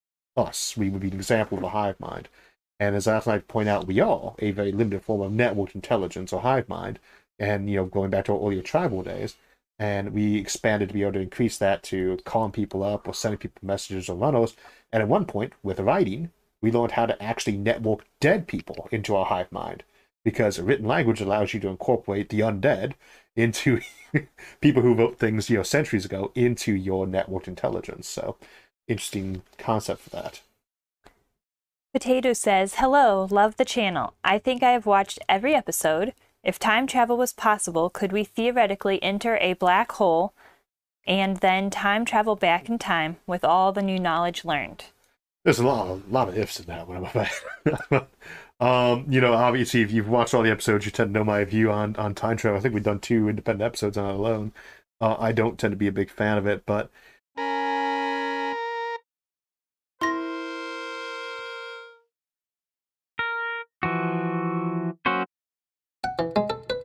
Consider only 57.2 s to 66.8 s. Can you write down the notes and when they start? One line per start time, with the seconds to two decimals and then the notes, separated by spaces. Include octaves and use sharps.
57.38 C#4 A#4 G#5 B5
60.01 E4 A#4 C5 C6 A#6
63.19 A#4
63.83 E3 F3 F#4
65.06 F#3 A#3 C#4 F#4 C5
66.04 F#5
66.19 E3
66.36 G#3
66.50 A4
66.70 B4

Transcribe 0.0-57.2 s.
Us. We would be an example of a hive mind. And as I point out we are a very limited form of networked intelligence or hive mind. And you know going back to our earlier tribal days and we expanded to be able to increase that to calling people up or sending people messages or runnels. And at one point, with writing, we learned how to actually network dead people into our hive mind because written language allows you to incorporate the undead into people who wrote things you know centuries ago into your networked intelligence. So interesting concept for that. Potato says, Hello, love the channel. I think I have watched every episode. If time travel was possible, could we theoretically enter a black hole and then time travel back in time with all the new knowledge learned? There's a lot, a lot of ifs in that one. um, you know, obviously, if you've watched all the episodes, you tend to know my view on on time travel. I think we've done two independent episodes on it alone. Uh, I don't tend to be a big fan of it, but